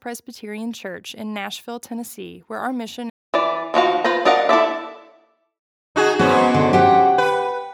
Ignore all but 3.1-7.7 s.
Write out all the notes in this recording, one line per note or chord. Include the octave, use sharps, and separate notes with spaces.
E3 D5
D#3 F3 F#4 F5
F4 B4 C5 A#5
D4 A#4 D#5 F5 F#5
E4 A4 D5 E5
D#4 F#4 G#4
G#2 B3 C#4 F#4
D3
G4 F#5 G5
B4